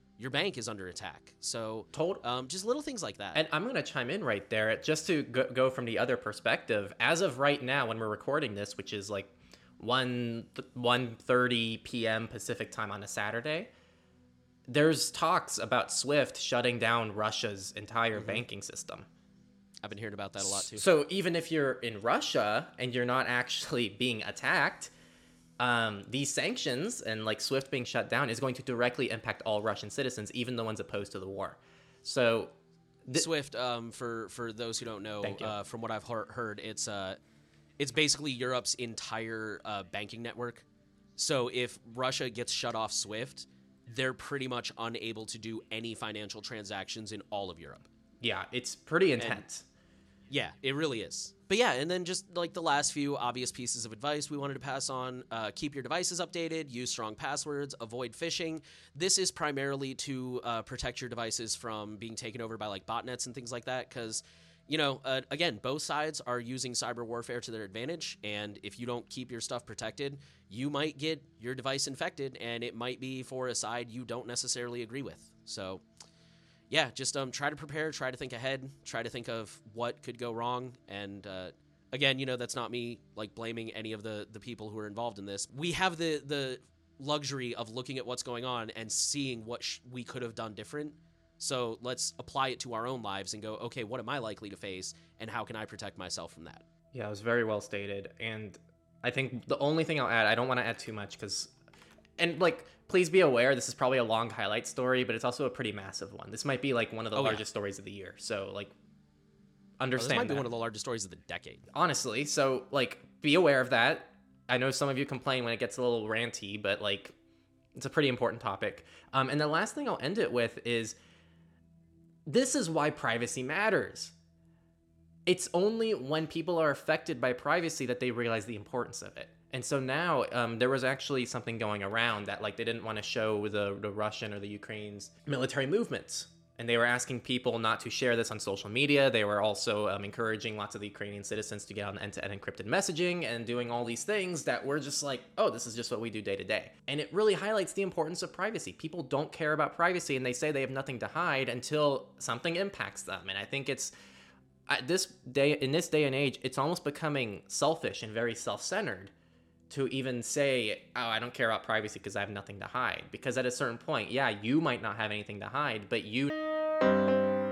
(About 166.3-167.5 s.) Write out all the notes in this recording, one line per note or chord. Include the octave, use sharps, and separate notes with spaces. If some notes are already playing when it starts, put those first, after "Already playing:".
Already playing: D#4
G2 G3 C4
C4